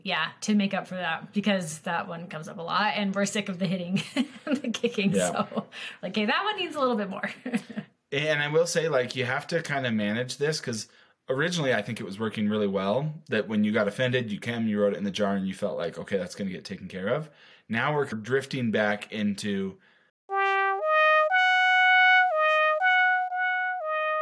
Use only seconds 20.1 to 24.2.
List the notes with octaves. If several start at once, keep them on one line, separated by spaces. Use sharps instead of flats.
G4
D#5
F#5
D#5
F#5
F#5
D#5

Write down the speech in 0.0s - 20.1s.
yeah, to make up for that because that one comes up a lot and we're sick of the hitting and the kicking. Yeah. So, like, okay, that one needs a little bit more. And I will say, like, you have to kind of manage this because originally I think it was working really well. That when you got offended, you came, you wrote it in the jar, and you felt like, okay, that's going to get taken care of. Now we're drifting back into